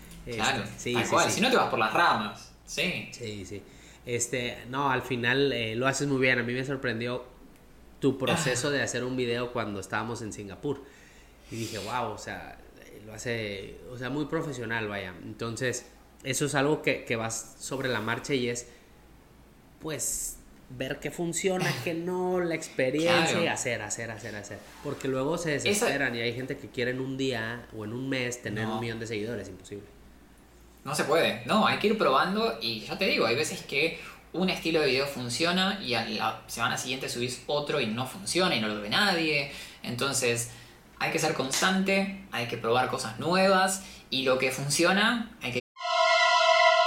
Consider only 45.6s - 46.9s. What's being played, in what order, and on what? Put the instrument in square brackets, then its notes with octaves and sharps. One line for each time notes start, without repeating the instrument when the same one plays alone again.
[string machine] E5 F5 B5 C6